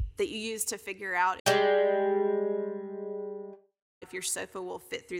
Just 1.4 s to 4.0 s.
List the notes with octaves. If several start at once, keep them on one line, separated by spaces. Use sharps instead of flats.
G3 G#3